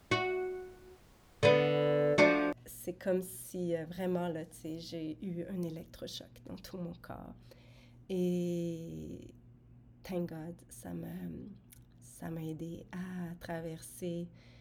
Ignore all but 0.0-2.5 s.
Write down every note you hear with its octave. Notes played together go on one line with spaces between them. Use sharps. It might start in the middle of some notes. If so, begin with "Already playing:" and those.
F#4
D3 B3
F3 D4 F#4